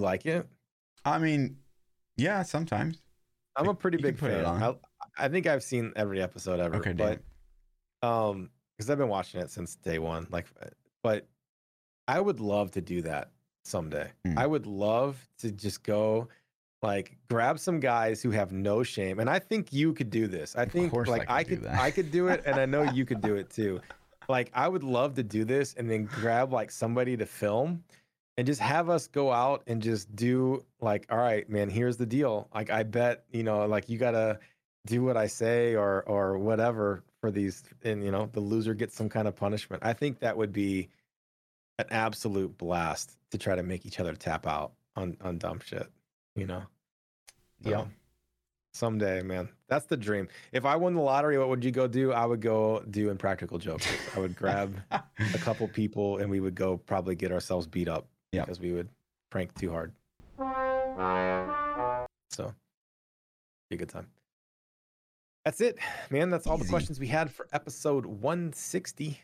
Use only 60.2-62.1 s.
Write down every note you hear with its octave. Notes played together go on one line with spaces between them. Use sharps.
C4
F#2
D4
B2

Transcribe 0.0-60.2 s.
like it? I mean yeah sometimes i'm a pretty You big fan. on. I, I think i've seen every episode ever Okay, but um because i've been watching it since day one like but i would love to do that someday. Hmm. i would love to just go like grab some guys who have no shame and i think you could do this. I think like I i could do could i could do it and i know you could do it too. Like i would love to do this and then grab like somebody to film and just have us go out and just do like all right man here's the deal. Like i bet you know like you gotta do what i say or or whatever for these and you know the loser gets some kind of punishment. I think that would be an absolute blast to try to make each other tap out on on dumb shit you know? Yeah. someday man. That's the dream. If i won the lottery what would you go do? I would go do impractical jokes. I would grab a couple people and we would go probably get ourselves beat up Yeah. because we would prank too hard.